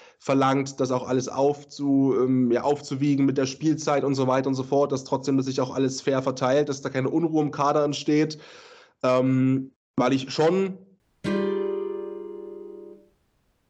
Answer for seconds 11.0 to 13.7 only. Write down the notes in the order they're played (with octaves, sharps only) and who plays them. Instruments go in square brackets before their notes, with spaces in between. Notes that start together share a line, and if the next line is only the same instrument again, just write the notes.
[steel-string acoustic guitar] G3 D#4 F4 G4 G#4 D5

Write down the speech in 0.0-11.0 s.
verlangt, das auch alles aufzu, ähm, ja, aufzuwiegen mit der Spielzeit und so weiter und so fort, dass trotzdem dass sich auch alles fair verteilt, dass da keine Unruhe im Kader entsteht. Ähm, weil ich schon,